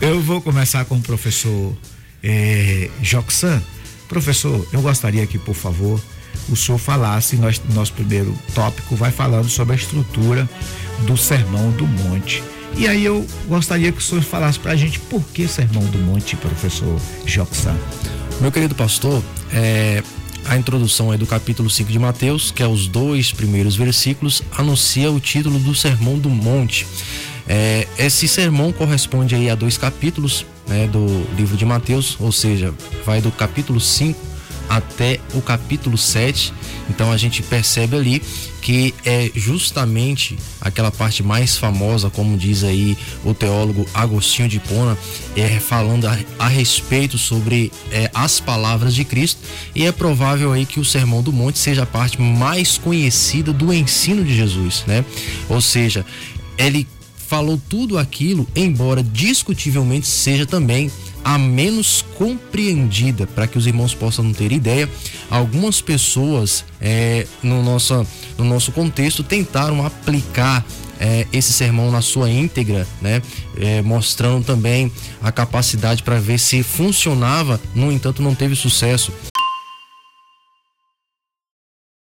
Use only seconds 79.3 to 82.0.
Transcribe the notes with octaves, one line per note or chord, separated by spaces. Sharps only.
C6 F7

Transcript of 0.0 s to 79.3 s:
Eu vou começar com o professor eh, Joxan. Professor, eu gostaria que, por favor, o senhor falasse, nós, nosso primeiro tópico vai falando sobre a estrutura do Sermão do Monte. E aí eu gostaria que o senhor falasse para a gente por que Sermão do Monte, professor Joxan. Meu querido pastor, é, a introdução aí do capítulo 5 de Mateus, que é os dois primeiros versículos, anuncia o título do Sermão do Monte. É, esse sermão corresponde aí a dois capítulos né, do livro de Mateus, ou seja, vai do capítulo 5 até o capítulo 7. Então a gente percebe ali que é justamente aquela parte mais famosa, como diz aí o teólogo Agostinho de Pona, é, falando a, a respeito sobre é, as palavras de Cristo. E é provável aí que o Sermão do Monte seja a parte mais conhecida do ensino de Jesus, né? Ou seja, ele falou tudo aquilo, embora discutivelmente seja também a menos compreendida, para que os irmãos possam ter ideia. Algumas pessoas é, no, nosso, no nosso contexto tentaram aplicar é, esse sermão na sua íntegra, né? É, mostrando também a capacidade para ver se funcionava, no entanto não teve sucesso.